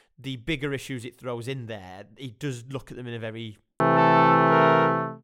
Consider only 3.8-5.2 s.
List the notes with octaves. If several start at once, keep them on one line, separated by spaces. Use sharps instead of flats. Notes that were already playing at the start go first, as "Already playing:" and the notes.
Already playing: C3 E3 A3
A4
A#4